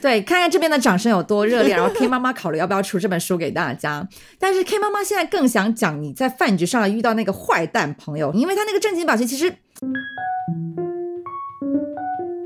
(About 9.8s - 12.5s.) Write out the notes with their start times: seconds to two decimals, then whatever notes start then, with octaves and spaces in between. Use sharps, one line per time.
9.82 C4
9.95 G#6
10.18 F#5
10.48 E3
10.78 F4
11.26 C#6
11.62 C#4
11.74 D4
11.97 F#5
12.19 F4